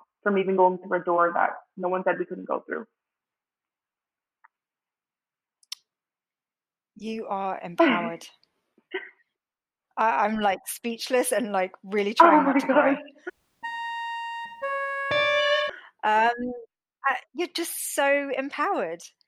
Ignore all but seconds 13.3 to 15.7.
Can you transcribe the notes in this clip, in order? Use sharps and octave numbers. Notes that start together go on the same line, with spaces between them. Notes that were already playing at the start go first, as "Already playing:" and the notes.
A#5
C#5
D5